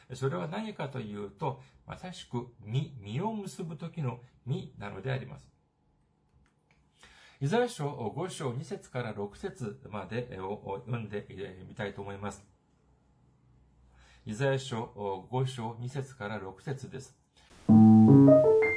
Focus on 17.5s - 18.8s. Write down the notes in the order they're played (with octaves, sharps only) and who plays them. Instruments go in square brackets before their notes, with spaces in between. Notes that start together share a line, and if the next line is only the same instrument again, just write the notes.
[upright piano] A2
C#3
D#5
A4
C7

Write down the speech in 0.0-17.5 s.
それは何かというと、まさしく、身、身を結ぶ時の身なのであります。イザヤ書5章2節から6節までを読んで みたいと思います。イザヤ書5章2節から6節です。